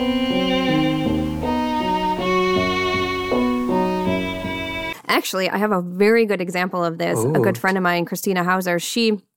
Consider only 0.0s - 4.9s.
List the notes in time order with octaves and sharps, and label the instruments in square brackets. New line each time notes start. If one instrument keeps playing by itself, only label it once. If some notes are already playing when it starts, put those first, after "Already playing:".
Already playing: [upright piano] B3 [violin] C4
[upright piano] F#3
D#3
D#2
[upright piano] B3 [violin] D#4
[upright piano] F#3
[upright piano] F#3 [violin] F#4
[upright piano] F#2
F#2
B3
[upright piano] F#3 [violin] D#4
[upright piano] F#2 [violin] E4
[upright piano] F#2 [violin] E4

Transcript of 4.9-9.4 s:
Actually, I have a very good example of this. Ooh. A good friend of mine, Christina Hauser, she